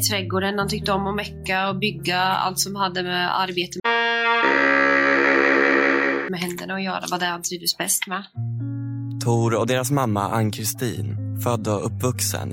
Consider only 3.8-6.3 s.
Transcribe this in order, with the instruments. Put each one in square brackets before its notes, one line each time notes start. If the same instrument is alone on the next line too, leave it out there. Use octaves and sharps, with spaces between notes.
[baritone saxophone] A#3
C#2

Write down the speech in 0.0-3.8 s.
i trädgården. Han tyckte om att mecka och bygga. Allt som hade med arbete